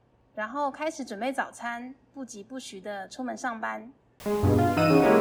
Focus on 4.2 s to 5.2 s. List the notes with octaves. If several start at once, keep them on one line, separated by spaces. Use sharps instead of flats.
G#3
G2 B2
F4
E3 D#4 D#5 F#5 E6 D#7
C#3 F#4
G#3 A#3 E4 G4 A#4 C#5